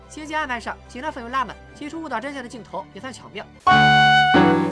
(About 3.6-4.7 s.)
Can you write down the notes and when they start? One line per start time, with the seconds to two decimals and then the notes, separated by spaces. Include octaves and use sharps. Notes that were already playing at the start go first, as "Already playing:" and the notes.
3.67 D2 F#5 C#6
4.34 G2 E3 F#3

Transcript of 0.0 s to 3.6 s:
情节安排上，紧张氛围拉满，几处误导真相的镜头也算巧妙。